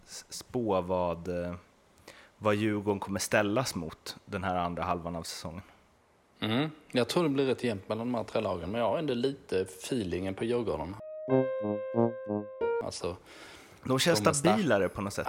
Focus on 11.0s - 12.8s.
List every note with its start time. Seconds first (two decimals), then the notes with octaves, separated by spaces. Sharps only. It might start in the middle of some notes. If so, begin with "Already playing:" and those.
Already playing: D#5
11.29 C3 C5
11.62 G#2
11.95 A#2
12.28 G#2
12.61 A#4